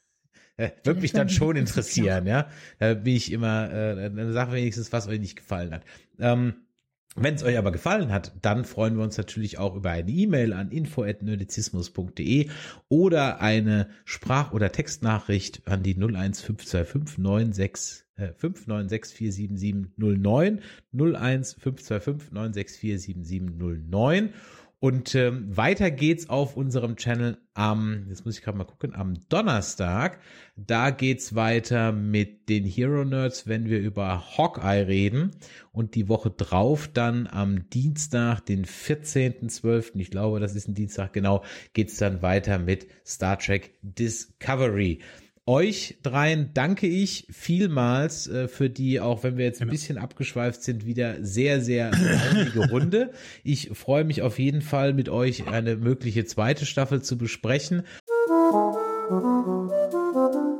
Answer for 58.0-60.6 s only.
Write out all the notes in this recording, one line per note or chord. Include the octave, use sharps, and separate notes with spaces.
A#4
E4
G#3
A4
F#3
B3
F#3
D5
F4
C4
D4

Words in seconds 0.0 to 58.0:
Äh, Würde mich dann schon interessieren, ja. Da bin ich immer, äh, dann sag wenigstens, was euch nicht gefallen hat. Ähm, wenn es euch aber gefallen hat, dann freuen wir uns natürlich auch über eine E-Mail an info@nerdizismus.de oder eine Sprach- oder Textnachricht an die 01525 96 äh, 596477009 01525 9647709 und ähm, weiter geht's auf unserem Channel am, jetzt muss ich gerade mal gucken, am Donnerstag. Da geht's weiter mit den Hero Nerds, wenn wir über Hawkeye reden. Und die Woche drauf dann am Dienstag, den 14.12., ich glaube, das ist ein Dienstag, genau, geht's dann weiter mit Star Trek Discovery. Euch dreien danke ich vielmals äh, für die, auch wenn wir jetzt ein bisschen abgeschweift sind, wieder sehr, sehr launige Runde. Ich freue mich auf jeden Fall mit euch eine mögliche zweite Staffel zu besprechen